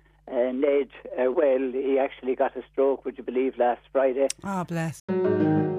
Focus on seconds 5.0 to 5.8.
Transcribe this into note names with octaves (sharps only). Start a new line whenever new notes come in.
F#3
G#2
D#3
F#3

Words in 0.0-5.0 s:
uh, Ned, uh, well. He actually got a stroke, would you believe, last Friday Oh, bless.